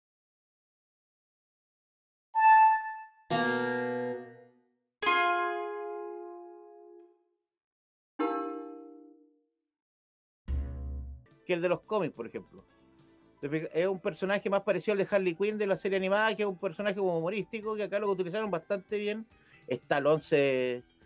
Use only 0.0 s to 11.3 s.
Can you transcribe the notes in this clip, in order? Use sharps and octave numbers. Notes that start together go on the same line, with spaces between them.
A5
B2 A#3 F5 A#5
F4 G#4
D4 E4 G4 A#4 F5 A5
C#2 B2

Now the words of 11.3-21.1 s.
que el de los cómics, por ejemplo. Es un personaje más parecido al de Harley Quinn de la serie animada, que es un personaje como humorístico, que acá lo utilizaron bastante bien. Stallone se,